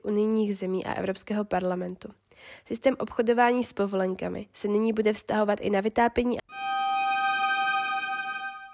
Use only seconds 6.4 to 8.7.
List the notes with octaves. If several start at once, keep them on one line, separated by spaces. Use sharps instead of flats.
G5 D#6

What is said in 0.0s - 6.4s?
unijních zemí a Evropského parlamentu. Systém obchodování s povolenkami se nyní bude vztahovat i na vytápění